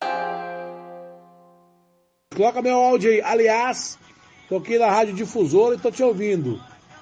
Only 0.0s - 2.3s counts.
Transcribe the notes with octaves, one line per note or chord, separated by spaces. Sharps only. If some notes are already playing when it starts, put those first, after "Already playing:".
F3 C4 G4 G#4